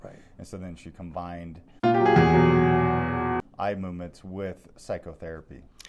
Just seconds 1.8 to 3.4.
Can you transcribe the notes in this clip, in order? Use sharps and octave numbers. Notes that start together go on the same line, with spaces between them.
A#2 F4
G4
F#3
G#4
E2 G#4
B2 F#3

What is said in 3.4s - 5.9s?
eye movements with psychotherapy.